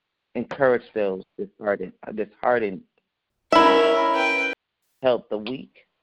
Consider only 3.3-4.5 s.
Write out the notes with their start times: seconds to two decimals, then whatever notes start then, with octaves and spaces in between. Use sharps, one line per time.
3.52 C#4 E4 A#4 E5
4.15 B4 G5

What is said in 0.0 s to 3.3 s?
Encourage those disheartened, disheartened.